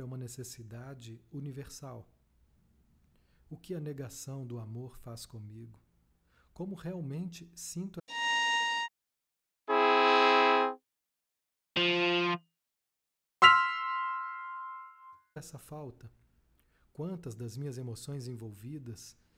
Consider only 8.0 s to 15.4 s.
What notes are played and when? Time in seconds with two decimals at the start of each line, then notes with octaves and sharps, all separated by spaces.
8.12 A#5
9.69 C4 E4 G#4
11.77 F3
13.42 C6 E6 F6 B6 F7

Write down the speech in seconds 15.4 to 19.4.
essa falta? Quantas das minhas emoções envolvidas